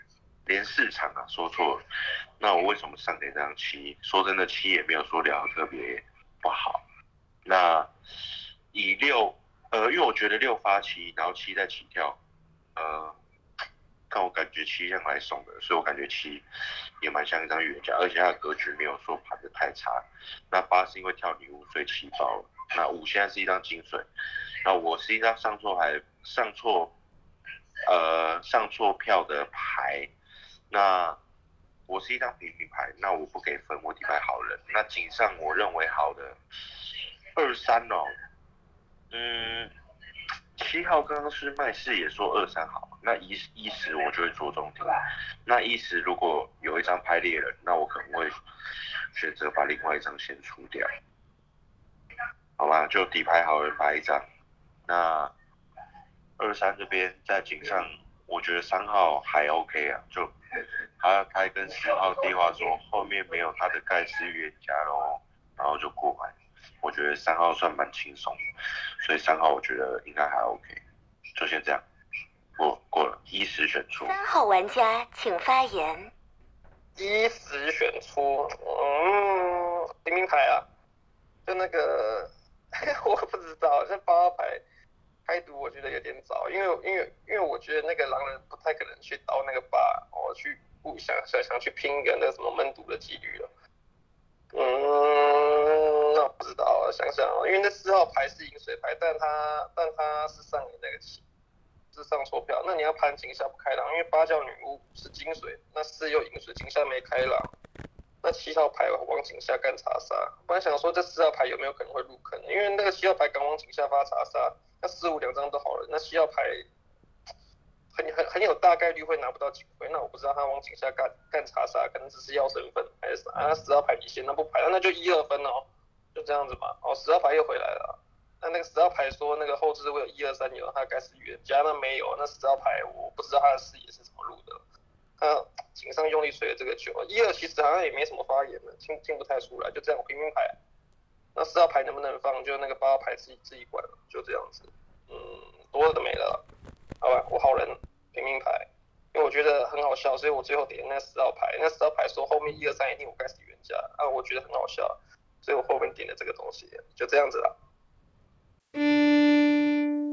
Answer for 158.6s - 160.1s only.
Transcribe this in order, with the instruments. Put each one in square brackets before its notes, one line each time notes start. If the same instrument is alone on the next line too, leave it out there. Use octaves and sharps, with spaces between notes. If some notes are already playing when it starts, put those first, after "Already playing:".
[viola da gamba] D4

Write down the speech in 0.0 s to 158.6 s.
连四场啊，说错了。那我为什么上给这张七？说真的，七也没有说聊特别不好。那以六，呃，因为我觉得六发七，然后七再起跳，呃。但我感觉七像来送的，所以我感觉七也蛮像一张预言家，而且它的格局没有说盘的太差。那八是因为跳女巫，所以七爆了。那五现在是一张金水，那我是一张上错牌上错呃上错票的牌，那我是一张平平牌，那我不给分，我底牌好人。那井上我认为好的二三哦，嗯。七号刚刚是麦氏也说二三好，那一一十我就会着重听。那一十如果有一张拍猎人，那我可能会选择把另外一张先出掉。好吧，就底牌好人拍一张。那二三这边在井上，我觉得三号还 OK 啊，就 他他跟十号地话说后面没有他的盖世预言家喽，然后就过牌。我觉得三号算蛮轻松，所以三号我觉得应该还 OK，就先这样，过过了，一时选出。三号玩家请发言。一时选出，嗯，平民牌啊，就那个我不知道，这八号牌开读我觉得有点早，因为因为因为我觉得那个狼人不太可能去刀那个八，我去不想想想去拼一个那个什么闷毒的几率了。嗯，那我不知道，想想，因为那四号牌是饮水牌，但他但他是上你那个七，是上错票，那你要盘井下不开朗，因为八叫女巫是金水，那四又银水，井下没开朗，那七号牌往井下干查杀，本来想说这四号牌有没有可能会入坑，因为那个七号牌敢往井下发查杀，那四五两张都好了，那七号牌。很很很有大概率会拿不到警徽，那我不知道他往井下干干查杀，可能只是要身份还是啥？啊，十号牌你先，那不排，那就一二分哦，就这样子嘛。哦，十号牌又回来了，那那个十号牌说那个后置会有一二三有，他该是预言家，那没有，那十号牌我不知道他的视野是怎么录的。他井上用力捶了这个九，一二其实好像也没什么发言了，听听不太出来，就这样平民牌。那四号牌能不能放，就那个八号牌自己自己管了，就这样子。嗯，多了的没了，好吧，我好人平民牌，因为我觉得很好笑，所以我最后点那四号牌，那四号牌说后面一二三一定我开始原家啊，我觉得很好笑，所以我后面点的这个东西，就这样子了。